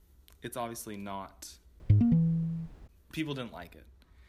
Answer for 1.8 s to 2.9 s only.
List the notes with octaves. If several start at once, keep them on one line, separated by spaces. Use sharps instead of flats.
G#2
A#3
E3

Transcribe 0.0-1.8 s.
It's obviously not